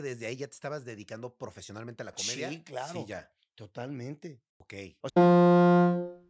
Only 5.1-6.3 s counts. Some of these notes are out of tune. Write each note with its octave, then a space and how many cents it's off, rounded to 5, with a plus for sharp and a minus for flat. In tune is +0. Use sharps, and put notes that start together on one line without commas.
F3 +10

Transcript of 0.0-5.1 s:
desde ahí ya te estabas dedicando profesionalmente a la comedia? Sí, claro. Sí, ya. Totalmente. Ok. O